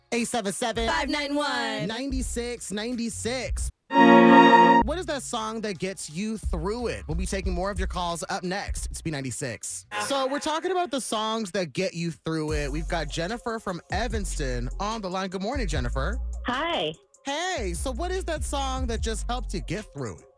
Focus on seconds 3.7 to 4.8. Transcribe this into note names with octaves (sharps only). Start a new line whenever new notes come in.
F3 A#3 C#4 A#5
A#5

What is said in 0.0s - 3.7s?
877 591 9696.